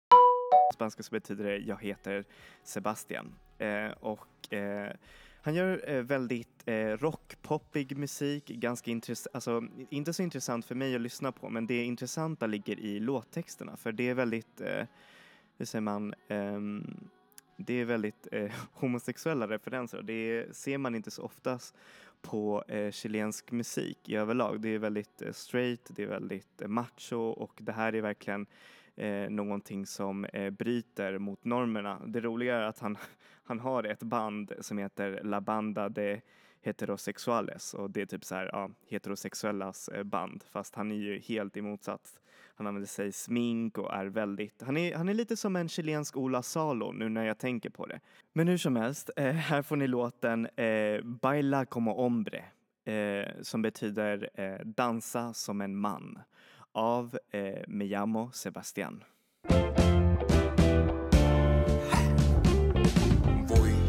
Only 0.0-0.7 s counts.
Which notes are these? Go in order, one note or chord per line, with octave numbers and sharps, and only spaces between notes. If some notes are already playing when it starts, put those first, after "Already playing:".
B4 B5
D5 F#5